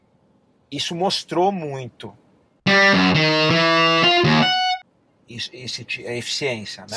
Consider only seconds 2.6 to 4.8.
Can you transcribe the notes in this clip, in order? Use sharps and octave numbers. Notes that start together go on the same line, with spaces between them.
G3
F#2
D#3
E3
F4
D#2
F#5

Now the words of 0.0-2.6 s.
isso mostrou muito